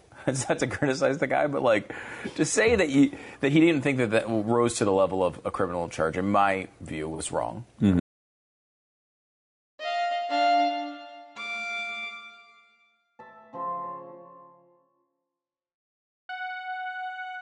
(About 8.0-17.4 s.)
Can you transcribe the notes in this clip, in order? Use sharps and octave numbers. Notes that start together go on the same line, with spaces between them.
D#5 F5
D4 F5
F5 D6
E5 A5
C#3 F3 C5 C6
C#5
F#5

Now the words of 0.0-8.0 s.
It's not to criticize the guy, but like to say that he that he didn't think that that rose to the level of a criminal charge, in my view, was wrong, mm-hmm.